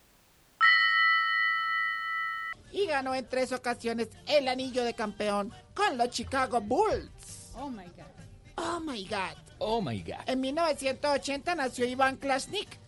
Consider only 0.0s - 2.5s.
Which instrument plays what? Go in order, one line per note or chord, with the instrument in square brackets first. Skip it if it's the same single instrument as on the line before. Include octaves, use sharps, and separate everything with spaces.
[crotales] E6 A#6 B6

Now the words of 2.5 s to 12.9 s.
y ganó en tres ocasiones el anillo de campeón con los Chicago Bulls. Oh my God. Oh my God. Oh my God. En 1980 nació Iván Klasnik,